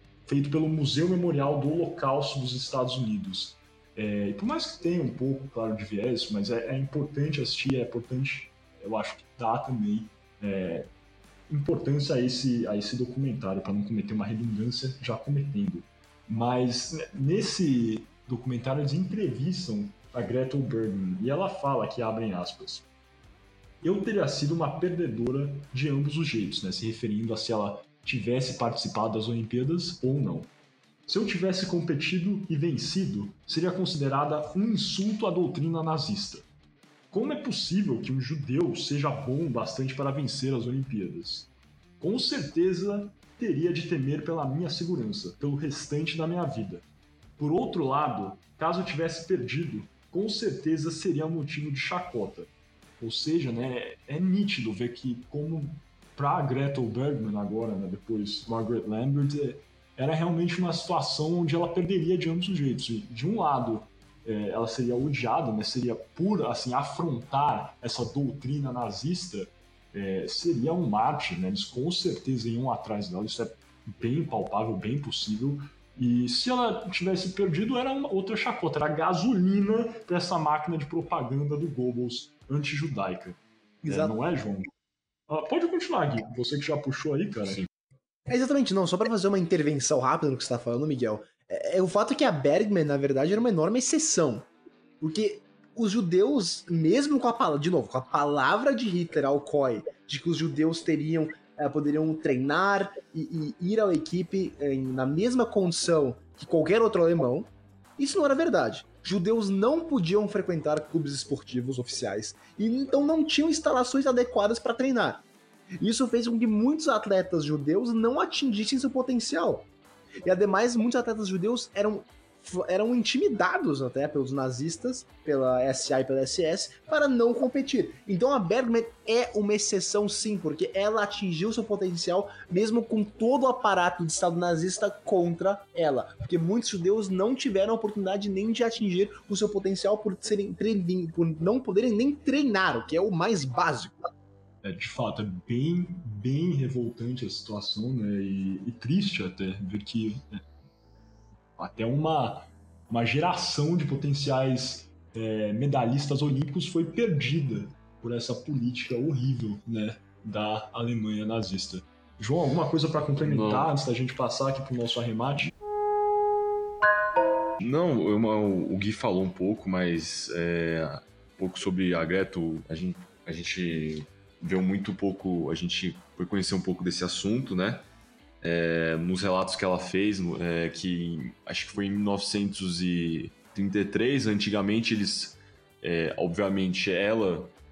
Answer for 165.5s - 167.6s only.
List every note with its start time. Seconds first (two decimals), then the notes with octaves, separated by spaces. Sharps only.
165.62 G#4
166.82 D#5 C6 F#6 G#6
167.16 E4 C5 A#5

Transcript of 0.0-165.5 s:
feito pelo Museu Memorial do Holocausto dos Estados Unidos. É, e por mais que tenha um pouco, claro, de viés, mas é, é importante assistir, é importante, eu acho que dá também é, importância a esse, a esse documentário, para não cometer uma redundância já cometendo. Mas né, nesse documentário eles entrevistam a Gretel Bergman e ela fala que abrem aspas. Eu teria sido uma perdedora de ambos os jeitos, né, se referindo a se ela tivesse participado das Olimpíadas ou não. Se eu tivesse competido e vencido, seria considerada um insulto à doutrina nazista. Como é possível que um judeu seja bom bastante para vencer as Olimpíadas? Com certeza teria de temer pela minha segurança, pelo restante da minha vida. Por outro lado, caso eu tivesse perdido, com certeza seria motivo de chacota. Ou seja, né, é nítido ver que como para Gretel Bergman agora, né, depois Margaret Lambert, é, era realmente uma situação onde ela perderia de ambos os jeitos. De um lado, é, ela seria odiada, né, seria por assim afrontar essa doutrina nazista, é, seria um mártir, né, eles com certeza iam atrás dela, isso é bem palpável, bem possível. E se ela tivesse perdido, era uma outra chacota, era gasolina para essa máquina de propaganda do Goebbels anti-judaica. É, não é, João? Ah, pode continuar, Gui. Você que já puxou aí, cara. Sim. É exatamente, não. Só para fazer uma intervenção rápida no que você está falando, Miguel. É, é, o fato que a Bergman, na verdade, era uma enorme exceção. Porque os judeus, mesmo com a palavra, de novo, com a palavra de Hitler, Alcoy, de que os judeus teriam, é, poderiam treinar e, e ir à equipe em, na mesma condição que qualquer outro alemão, isso não era verdade. Judeus não podiam frequentar clubes esportivos oficiais e então não tinham instalações adequadas para treinar. Isso fez com que muitos atletas judeus não atingissem seu potencial. E ademais, muitos atletas judeus eram, eram intimidados até pelos nazistas, pela SA e pela SS, para não competir. Então a Bergman é uma exceção sim, porque ela atingiu seu potencial mesmo com todo o aparato de Estado nazista contra ela. Porque muitos judeus não tiveram a oportunidade nem de atingir o seu potencial por, serem, por não poderem nem treinar, o que é o mais básico. É, de fato, é bem, bem revoltante a situação, né? E, e triste até ver que é, até uma, uma geração de potenciais é, medalhistas olímpicos foi perdida por essa política horrível, né? Da Alemanha nazista. João, alguma coisa para complementar Não. antes da gente passar aqui para o nosso arremate?